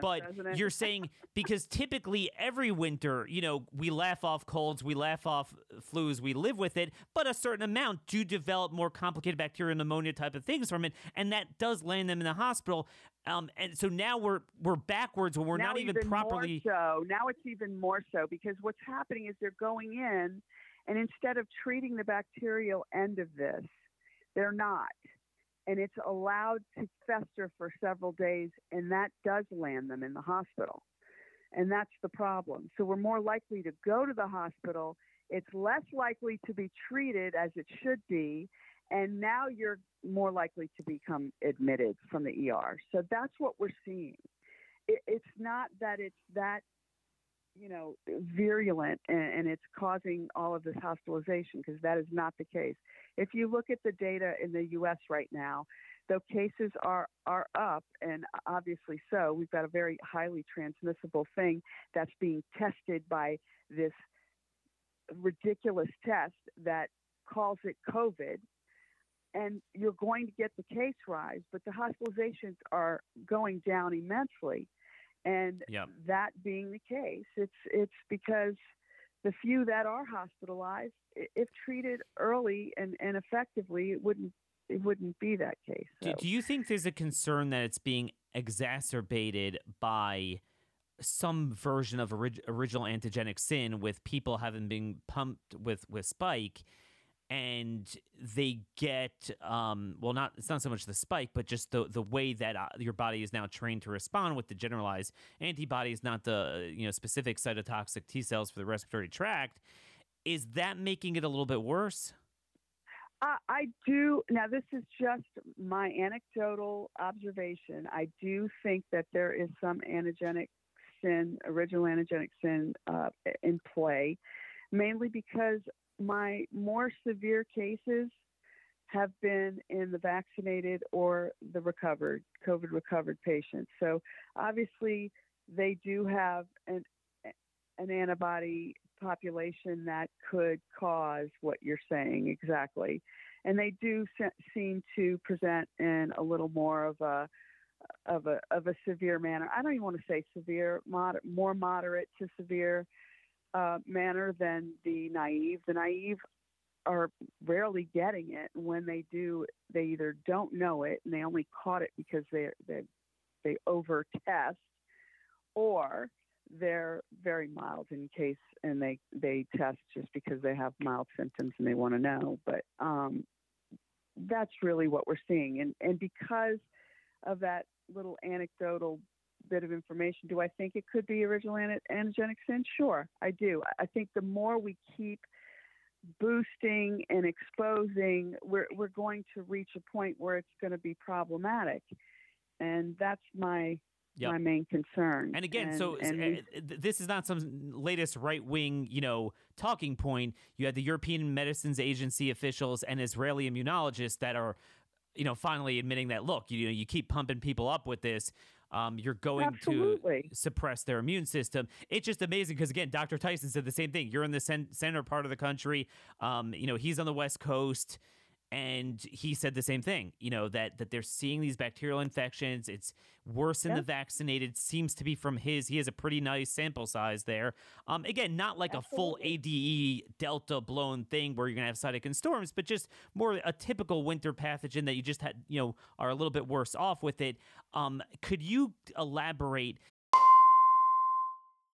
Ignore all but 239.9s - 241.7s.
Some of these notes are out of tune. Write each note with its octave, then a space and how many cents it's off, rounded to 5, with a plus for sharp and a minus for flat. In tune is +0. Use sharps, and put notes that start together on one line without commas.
C6 -10